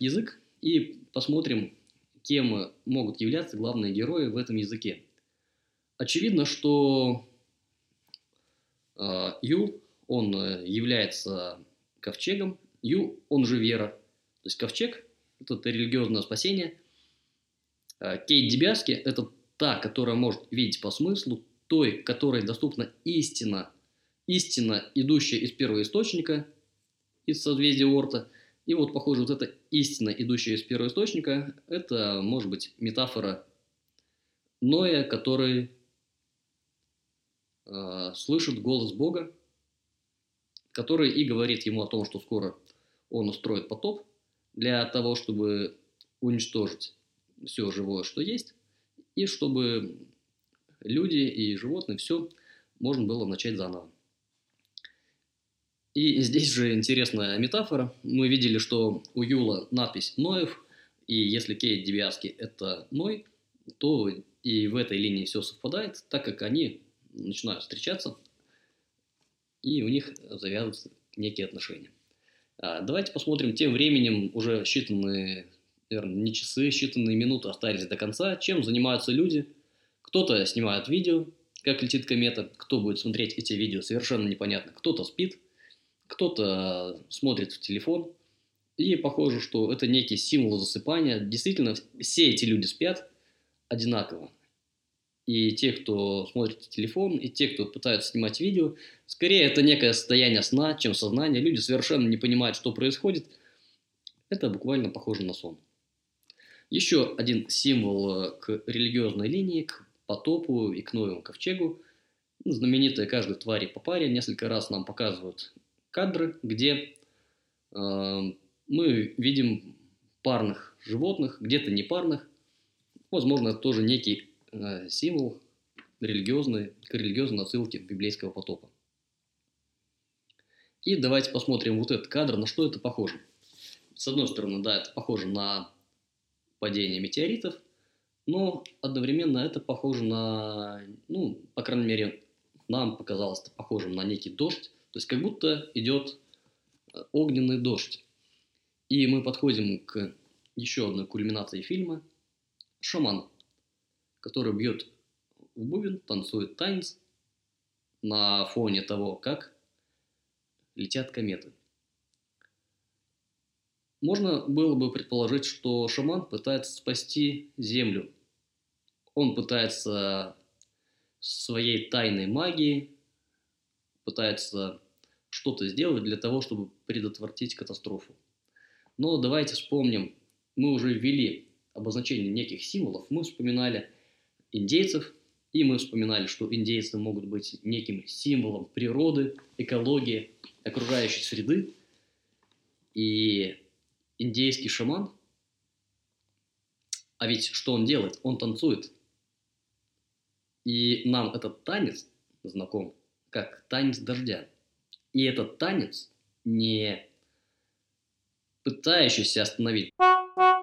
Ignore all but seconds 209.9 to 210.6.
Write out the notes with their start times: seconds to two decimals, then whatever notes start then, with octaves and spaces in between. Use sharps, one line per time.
210.01 F#4
210.39 F#4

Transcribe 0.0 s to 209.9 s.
язык и посмотрим, кем могут являться главные герои в этом языке. Очевидно, что э, Ю, он э, является ковчегом, Ю, он же вера. То есть ковчег– это религиозное спасение. Э, Кейт Дебяски– это та, которая может видеть по смыслу, той, которой доступна истина, истина, идущая из первого источника, из созвездия Орта. И вот, похоже, вот эта истина, идущая из первого источника, это может быть метафора Ноя, который э, слышит голос Бога, который и говорит ему о том, что скоро он устроит потоп для того, чтобы уничтожить все живое, что есть, и чтобы люди и животные, все можно было начать заново. И здесь же интересная метафора. Мы видели, что у Юла надпись Ноев, и если Кейт Дебиаски– это Ной, то и в этой линии все совпадает, так как они начинают встречаться, и у них завязываются некие отношения. А, давайте посмотрим, тем временем уже считанные, наверное, не часы, считанные минуты остались до конца, чем занимаются люди. Кто-то снимает видео, как летит комета, кто будет смотреть эти видео, совершенно непонятно. Кто-то спит, кто-то смотрит в телефон. И похоже, что это некий символ засыпания. Действительно, все эти люди спят одинаково. И те, кто смотрит телефон, и те, кто пытаются снимать видео, скорее это некое состояние сна, чем сознание. Люди совершенно не понимают, что происходит. Это буквально похоже на сон. Еще один символ э, к религиозной линии, к потопу и к Ноевому ковчегу. Знаменитая каждой твари по паре. Несколько раз нам показывают кадры, где э, мы видим парных животных, где-то непарных. Возможно, это тоже некий символ религиозной, к религиозной отсылке библейского потопа. И давайте посмотрим вот этот кадр, на что это похоже. С одной стороны, да, это похоже на падение метеоритов, но одновременно это похоже на, ну, по крайней мере, нам показалось это похожим на некий дождь, то есть как будто идет э, огненный дождь. И мы подходим к еще одной кульминации фильма. Шаман, который бьет в бубен, танцует танец на фоне того, как летят кометы. Можно было бы предположить, что шаман пытается спасти Землю. Он пытается своей тайной магией, пытается что-то сделать для того, чтобы предотвратить катастрофу. Но давайте вспомним, мы уже ввели обозначение неких символов, мы вспоминали индейцев, и мы вспоминали, что индейцы могут быть неким символом природы, экологии, окружающей среды. И индейский шаман, а ведь что он делает? Он танцует. И нам этот танец знаком как танец дождя. И этот танец не пытающийся остановить